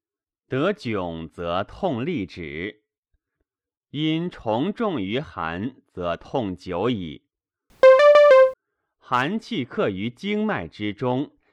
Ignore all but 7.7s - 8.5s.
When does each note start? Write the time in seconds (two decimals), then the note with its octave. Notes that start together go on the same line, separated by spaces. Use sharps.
7.83 C5
7.99 D5
8.15 D5
8.31 C5